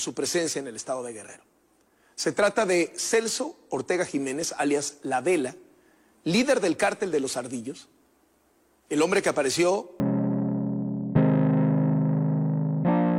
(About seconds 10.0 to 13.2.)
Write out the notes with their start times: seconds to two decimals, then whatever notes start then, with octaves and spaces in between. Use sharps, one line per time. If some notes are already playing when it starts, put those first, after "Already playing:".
Already playing: C3 F3 G#3 C#4
11.15 C3 D#3 G#3 C4
12.85 F3 A#3 D4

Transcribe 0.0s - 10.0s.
su presencia en el estado de Guerrero. Se trata de Celso Ortega Jiménez, alias La Vela, líder del cártel de los Ardillos, el hombre que apareció